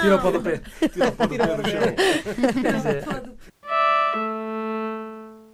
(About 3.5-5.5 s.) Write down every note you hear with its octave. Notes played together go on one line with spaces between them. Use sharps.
D5 E5
A3